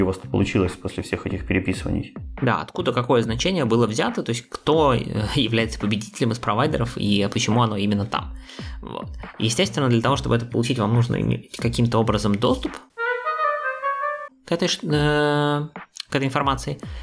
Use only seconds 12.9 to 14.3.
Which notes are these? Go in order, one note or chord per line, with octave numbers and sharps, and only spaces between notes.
A#4
B4
D#5
D#5
D5
C5
C#5
D5